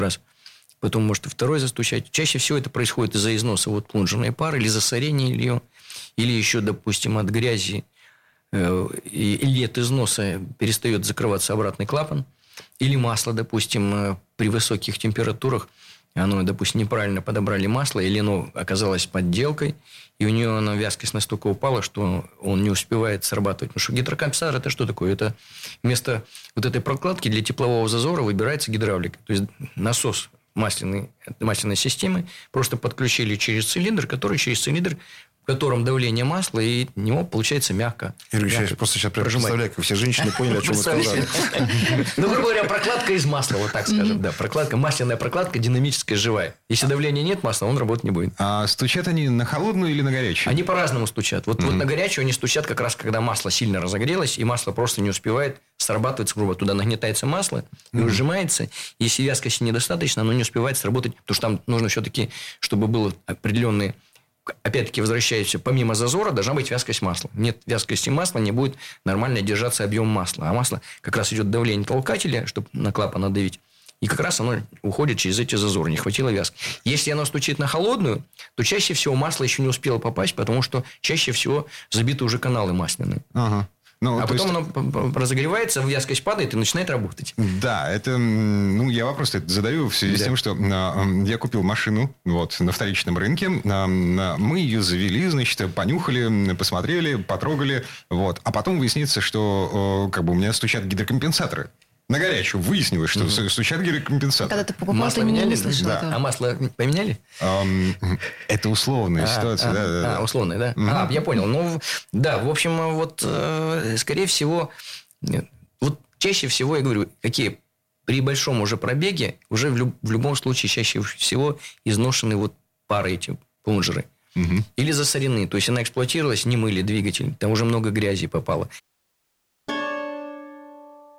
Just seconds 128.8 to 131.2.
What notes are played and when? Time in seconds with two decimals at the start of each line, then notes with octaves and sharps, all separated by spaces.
129.68 D4 C#5 A5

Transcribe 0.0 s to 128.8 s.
раз. Потом может и второй застучать. Чаще всего это происходит из-за износа вот плунжерной пары или засорения ее, или еще, допустим, от грязи э, или от износа перестает закрываться обратный клапан, или масло, допустим, э, при высоких температурах оно, допустим, неправильно подобрали масло, или оно оказалось подделкой, и у нее она вязкость настолько упала, что он не успевает срабатывать. Потому что гидрокомпенсатор– это что такое? Это вместо вот этой прокладки для теплового зазора выбирается гидравлика. То есть, насос масляной, масляной системы просто подключили через цилиндр, который через цилиндр в котором давление масла, и в него получается мягко. Юрий Ильич, я мягко просто сейчас прям представляю, как все женщины поняли, о чем вы сказали. Ну, грубо говоря, прокладка из масла, вот так скажем. Да, прокладка, масляная прокладка, динамическая, живая. Если давления нет масла, он работать не будет. А стучат они на холодную или на горячую? Они по-разному стучат. Вот, вот на горячую они стучат как раз, когда масло сильно разогрелось, и масло просто не успевает срабатывать, грубо. Туда нагнетается масло и ужимается. Если вязкости недостаточно, оно не успевает сработать, потому что там нужно все-таки, чтобы было определенные опять-таки возвращаемся, помимо зазора должна быть вязкость масла. Нет вязкости масла, не будет нормально держаться объем масла. А масло как раз идет давление толкателя, чтобы на клапан надавить. И как раз оно уходит через эти зазоры, не хватило вязки. Если оно стучит на холодную, то чаще всего масло еще не успело попасть, потому что чаще всего забиты уже каналы масляные. Ага. Ну, а то потом есть- оно разогревается, вязкость падает и начинает работать. Да, это, ну, я вопрос задаю в связи с Да. тем, что м, я купил машину вот, на вторичном рынке. А, Мы ее завели, значит, понюхали, посмотрели, потрогали. Вот. А потом выяснится, что э, как бы у меня стучат гидрокомпенсаторы. На горячую выяснилось, что сту- стучат гидрокомпенсаторы. Когда ты покупал, Масло ты не, меняли? не слышал Да. этого. А масло поменяли? Ам, Это условная А, ситуация. а, да, да, да. а, условная, да? А, я понял. Ну, да, в общем, вот, э, скорее всего, нет. вот чаще всего, я говорю, какие при большом уже пробеге, уже в, люб- в любом случае чаще всего изношены вот пары эти плунжеры. Или засорены. То есть, она эксплуатировалась, не мыли двигатель. Там уже много грязи попало.